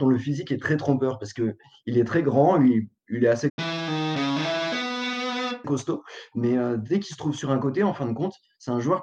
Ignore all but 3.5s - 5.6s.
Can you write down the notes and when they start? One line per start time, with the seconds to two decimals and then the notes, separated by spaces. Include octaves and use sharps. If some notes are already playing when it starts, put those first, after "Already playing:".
3.59 E3
3.88 D#3
4.16 C#3
4.36 D#3
4.45 E3
4.72 B3